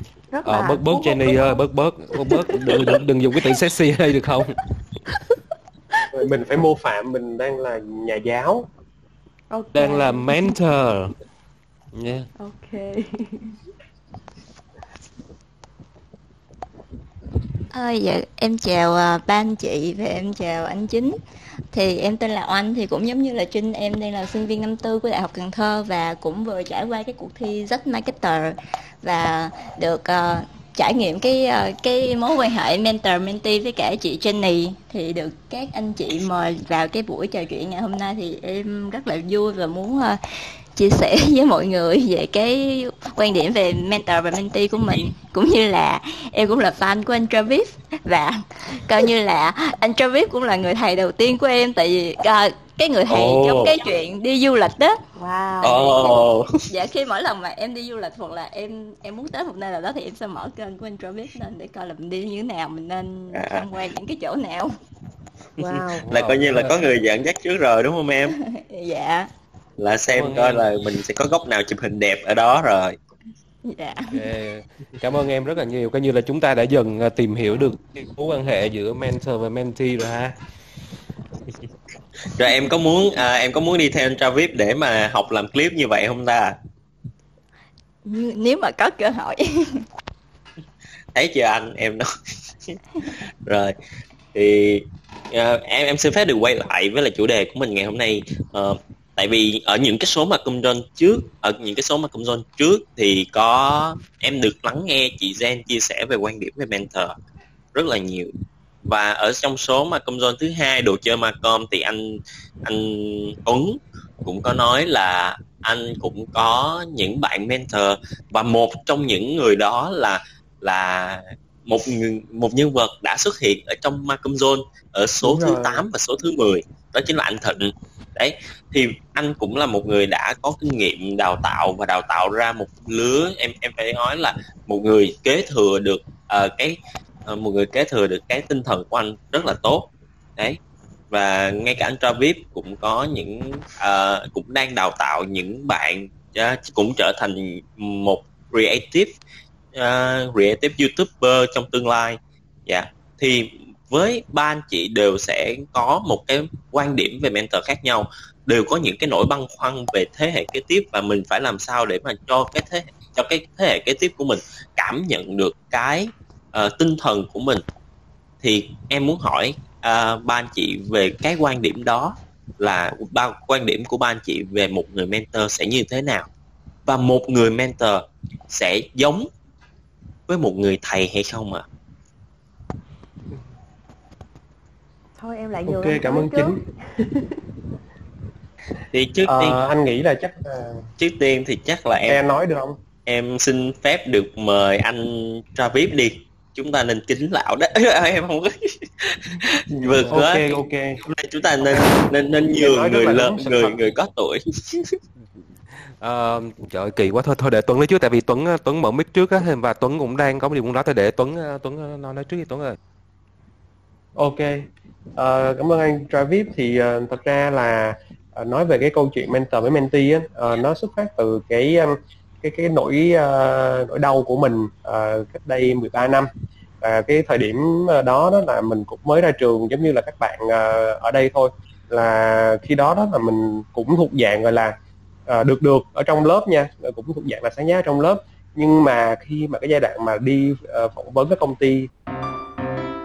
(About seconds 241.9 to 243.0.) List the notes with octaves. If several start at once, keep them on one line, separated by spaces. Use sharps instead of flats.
C2
D6
C2
E4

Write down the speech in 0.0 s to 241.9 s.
Rất Ờ, là bớt bớt Jenny ơi, bớt bớt bớt bớt. Đừng, đừng, đừng dùng cái từ sexy ở đây được không? Mình phải mô phạm mình đang là nhà giáo. Ok. Đang là mentor. Nha. ok Ờ, dạ, em chào à, ba anh chị và em chào anh Chính. Thì em tên là Oanh thì cũng giống như là Trinh, em đang là sinh viên năm tư của Đại học Cần Thơ và cũng vừa trải qua cái cuộc thi Z Marketer và được ờ, trải nghiệm cái ờ, cái mối quan hệ mentor mentee với cả chị Jenny thì được các anh chị mời vào cái buổi trò chuyện ngày hôm nay thì em rất là vui và muốn chia sẻ với mọi người về cái quan điểm về mentor và mentee của mình cũng như là em cũng là fan của anh Travis. Và coi như là anh Travis cũng là người thầy đầu tiên của em tại vì à, cái người thầy Ồ. trong cái chuyện đi du lịch đó wow. Ồ. dạ khi mỗi lần mà em đi du lịch hoặc là em em muốn tới một nơi nào đó thì em sẽ mở kênh của anh Travis lên để coi là mình đi như thế nào mình nên À. tham quan những cái chỗ nào. Wow. Là coi như là có người dẫn dắt trước rồi đúng không em? Dạ là xem Cảm coi em. là mình sẽ có góc nào chụp hình đẹp ở đó rồi dạ Ok. Cảm ơn em rất là nhiều. Coi như là chúng ta đã dần à, tìm hiểu được cái mối quan hệ giữa mentor và mentee rồi ha. rồi em có muốn à, em có muốn đi theo anh Travis để mà học làm clip như vậy không ta Như- nếu mà có cơ hội thấy chưa anh em nói rồi thì ờ, em em xin phép được quay lại với là chủ đề của mình ngày hôm nay Ờ, tại vì ở những cái số mà công doanh trước ở những cái số mà công doanh trước thì có em được lắng nghe chị Jen chia sẻ về quan điểm về mentor rất là nhiều và ở trong số mà công doanh thứ hai đồ chơi Macom thì anh anh Tuấn cũng có nói là anh cũng có những bạn mentor và một trong những người đó là là một một nhân vật đã xuất hiện ở trong Malcolm Zone ở số Đúng thứ rồi. 8 và số thứ 10 đó chính là anh Thịnh đấy thì anh cũng là một người đã có kinh nghiệm đào tạo và đào tạo ra một lứa em em phải nói là một người kế thừa được uh, cái uh, một người kế thừa được cái tinh thần của anh rất là tốt. Đấy và ngay cả anh Travis cũng có những uh, cũng đang đào tạo những bạn uh, cũng trở thành một creative uh, creative youtuber trong tương lai. Dạ thì với ba anh chị đều sẽ có một cái quan điểm về mentor khác nhau đều có những cái nỗi băn khoăn về thế hệ kế tiếp và mình phải làm sao để mà cho cái thế cho cái thế hệ kế tiếp của mình cảm nhận được cái uh, tinh thần của mình. Thì em muốn hỏi uh, ba anh chị về cái quan điểm đó là ba quan điểm của ba anh chị về một người mentor sẽ như thế nào? Và một người mentor sẽ giống với một người thầy hay không ạ? Thôi em lại nhường ok anh cảm ơn chính thì trước tiên Ờ, anh nghĩ là chắc là trước tiên thì chắc là em em nói được không? em xin phép được mời anh Travis đi. Chúng ta nên kính lão đó. Em không có vừa ok quá ok. Hôm nay chúng ta nên nên nên nhường người lớn người thật. người có tuổi. Ờ, trời kỳ quá. Thôi thôi để Tuấn nói trước tại vì Tuấn Tuấn mở mic trước á và Tuấn cũng đang có một điều muốn nói. Thôi để Tuấn ờ, Tuấn nói nói trước đi Tuấn ơi. Ok, À, cảm ơn anh Travis. Thì à, thật ra là à, nói về cái câu chuyện mentor với mentee á, à, nó xuất phát từ cái cái cái nỗi à, nỗi đau của mình à, cách đây 13 năm. Và cái thời điểm đó đó là mình cũng mới ra trường giống như là các bạn à, ở đây thôi. Là khi đó đó là mình cũng thuộc dạng gọi là à, được được ở trong lớp nha, cũng thuộc dạng là sáng giá ở trong lớp. Nhưng mà khi mà cái giai đoạn mà đi ờ, phỏng vấn với công ty